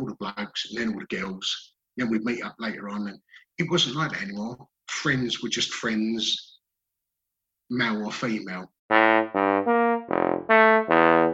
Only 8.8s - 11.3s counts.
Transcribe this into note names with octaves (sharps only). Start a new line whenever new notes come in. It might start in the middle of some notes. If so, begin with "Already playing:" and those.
A2
G2
A#3
F1
A3
E2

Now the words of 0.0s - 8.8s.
all the blokes and then all the girls. Then we'd meet up later on, and it wasn't like that anymore. Friends were just friends, male or female.